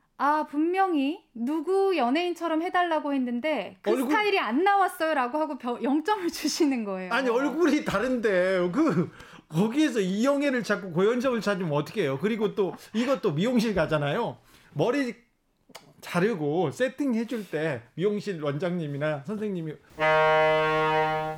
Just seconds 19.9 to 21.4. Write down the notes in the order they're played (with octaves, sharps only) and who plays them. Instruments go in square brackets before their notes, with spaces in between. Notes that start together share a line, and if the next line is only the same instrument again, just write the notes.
[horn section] D#3